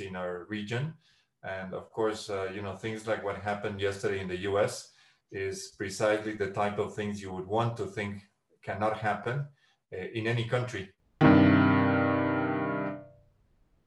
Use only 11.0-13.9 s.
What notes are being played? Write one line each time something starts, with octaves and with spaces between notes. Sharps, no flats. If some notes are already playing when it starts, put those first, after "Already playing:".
G2 C3 D#3